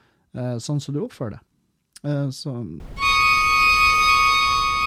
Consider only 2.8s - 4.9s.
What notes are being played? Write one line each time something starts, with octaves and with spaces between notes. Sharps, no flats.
C#6 D#6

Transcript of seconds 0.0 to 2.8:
eh, sånn som du oppfører deg. Eh, så,